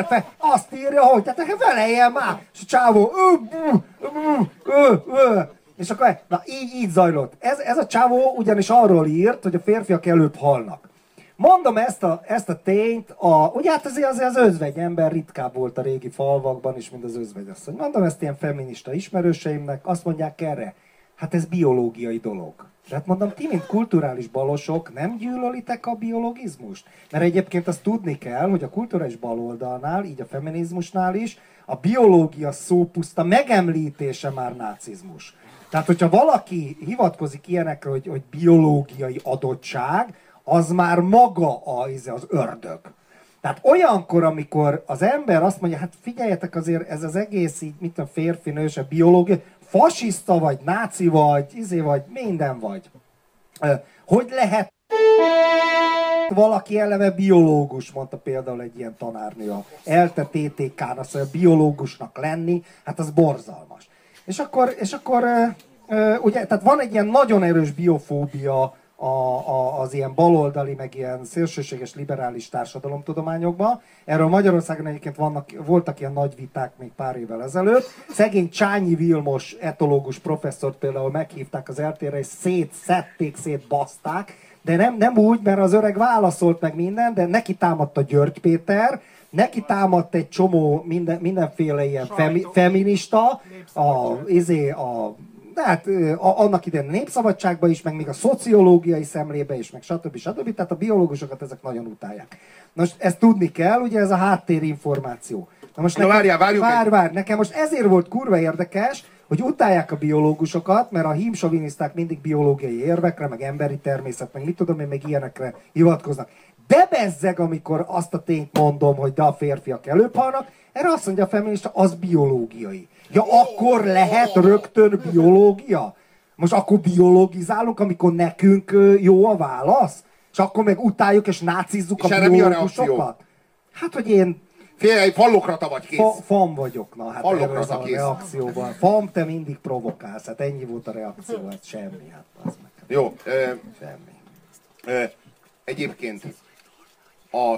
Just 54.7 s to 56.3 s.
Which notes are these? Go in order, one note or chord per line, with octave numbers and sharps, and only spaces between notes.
A4
E4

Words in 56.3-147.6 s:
valaki eleve biológus, mondta például egy ilyen tanárnő a ELTE TTK-n, azt mondja, biológusnak lenni, hát az borzalmas. És akkor, és akkor ugye, tehát van egy ilyen nagyon erős biofóbia a, a, az ilyen baloldali, meg ilyen szélsőséges liberális társadalomtudományokban. Erről Magyarországon egyébként vannak, voltak ilyen nagy viták még pár évvel ezelőtt. Szegény Csányi Vilmos etológus professzort például meghívták az eltére, és szétszedték, szétbaszták, de nem, nem úgy, mert az öreg válaszolt meg minden, de neki támadta György Péter, neki támadt egy csomó minden, mindenféle ilyen femi, feminista, a, izé, a hát ö, a, annak idején a népszabadságban is, meg még a szociológiai szemlébe is, meg stb. stb. Tehát a biológusokat ezek nagyon utálják. Most ezt tudni kell, ugye ez a háttérinformáció. Na most Na várjál, várjuk vár, egy- vár, nekem most ezért volt kurva érdekes, hogy utálják a biológusokat, mert a hímsoviniszták mindig biológiai érvekre, meg emberi természet, meg mit tudom én, meg ilyenekre hivatkoznak. De bezzeg, amikor azt a tényt mondom, hogy de a férfiak előbb halnak, erre azt mondja a feminista, az biológiai. Ja, akkor lehet rögtön biológia? Most akkor biologizálunk, amikor nekünk jó a válasz? És akkor meg utáljuk és nácizzuk És a biológusokat? Hát, hogy én egy fallokrata vagy kész. fa, fam vagyok, na hát rajta a kész. reakcióban. Fam, te mindig provokálsz, hát ennyi volt a reakció, hát semmi, hát az meg, Jó, ö, semmi. ö, egyébként a